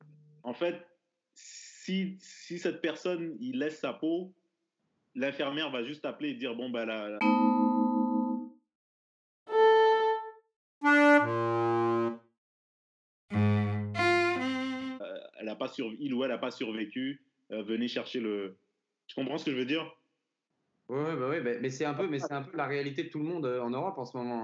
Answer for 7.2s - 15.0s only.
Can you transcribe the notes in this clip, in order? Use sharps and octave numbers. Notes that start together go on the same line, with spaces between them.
A3 B3 D#4 C5
A4
D4
A#2
G#2
F4
C4